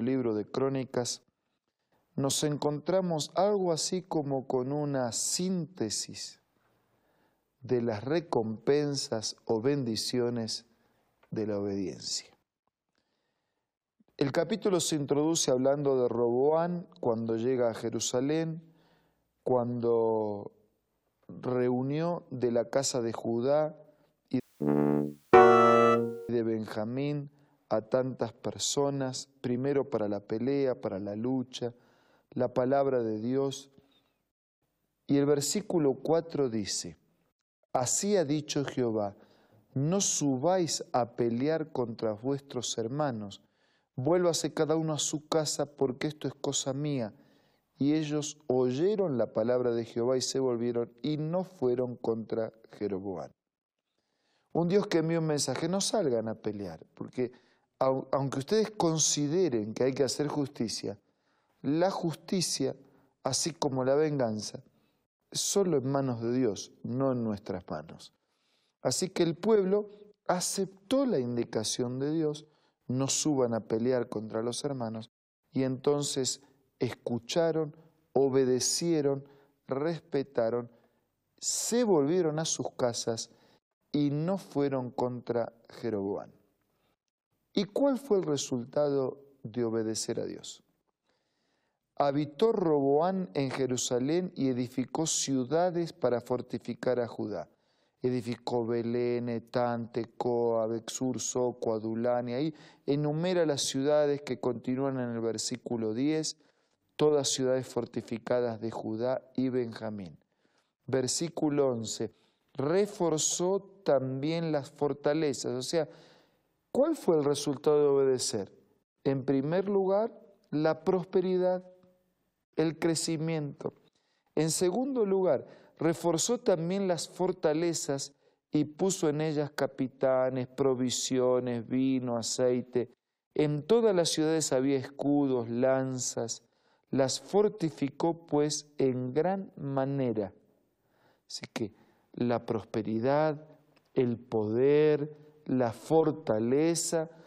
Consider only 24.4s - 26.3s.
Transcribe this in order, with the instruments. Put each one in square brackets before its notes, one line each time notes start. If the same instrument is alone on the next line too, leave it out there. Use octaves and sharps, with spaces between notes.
[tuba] D2
[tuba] A#2 [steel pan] F#4 [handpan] A#4 [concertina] D5 E5 E6